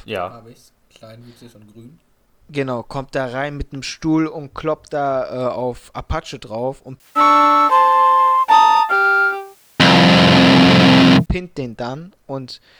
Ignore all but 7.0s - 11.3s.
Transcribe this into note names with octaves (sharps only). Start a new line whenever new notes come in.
D4 C#6 E6
C5 A5 C6
A5 A#5 D#6
G4 F6
C2 F2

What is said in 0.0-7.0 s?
Ja. Habe ich's. Klein, witzig und grün. Genau, kommt da rein mit einem Stuhl und kloppt da äh, auf Apache drauf und